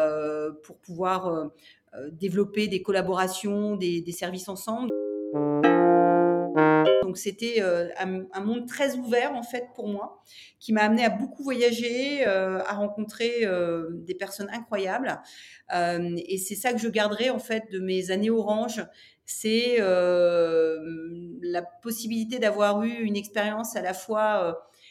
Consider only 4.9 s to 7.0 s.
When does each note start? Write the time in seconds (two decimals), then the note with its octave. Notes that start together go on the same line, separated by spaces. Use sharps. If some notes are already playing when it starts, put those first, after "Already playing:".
Already playing: D#4 G#4 C5
5.34 D3
5.63 F3 D4 F4 A#4 F5 G#5
6.55 D#3
6.85 G4 C5 D#5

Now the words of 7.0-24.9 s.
Donc c'était euh, un, monde très ouvert en fait pour moi, qui m'a amené à beaucoup voyager, euh, à rencontrer des personnes incroyables. et c'est ça que je garderai en fait de mes années orange. C'est la possibilité d'avoir eu une expérience à la fois